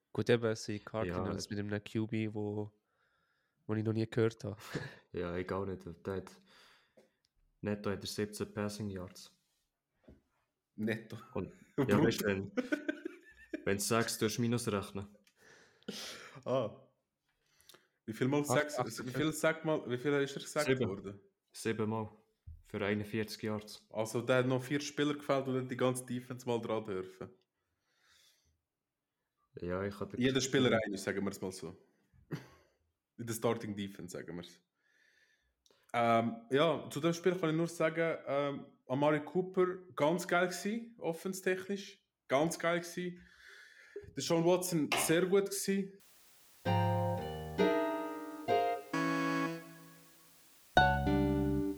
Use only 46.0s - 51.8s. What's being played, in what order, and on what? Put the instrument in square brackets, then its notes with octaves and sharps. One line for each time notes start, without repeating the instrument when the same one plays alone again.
[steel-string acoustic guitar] G#2 F3 C5 D5 G5 A#5
D#2 D5
D4 D#4 G#4 A#4 D5 E5
G#4 A#4 C5 F5
[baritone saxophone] E3 [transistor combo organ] C#4
[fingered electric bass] C#2 [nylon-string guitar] C#5 A5 [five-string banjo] F#5
[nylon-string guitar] G3 D4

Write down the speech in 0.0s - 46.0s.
Gut, eben es sind Cardinals mit einem QB, wo, wo ich noch nie gehört habe. Ja, egal nicht. Der hat, netto hat er 17 Passing Yards. Netto. Und, ja, weißt du, wenn, wenn du sagst, du hast Minus rechnen. Ah. Wie viel Mal sagst wie viel sag mal, wie viel ist er gesagt Sieben. worden? Siebenmal. Für 41 Yards. Also der hat noch vier Spieler gefällt und die ganze Defense mal dran dürfen. Ja, ich hatte. Jeder Spieler einer, sagen wir es mal so. In der Starting Defense, sagen wir es. Ähm, ja, zu dem Spiel kann ich nur sagen, ähm, Amari Cooper, ganz geil gewesen, offenstechnisch. Ganz geil gewesen. Der Sean Watson, sehr gut gewesen.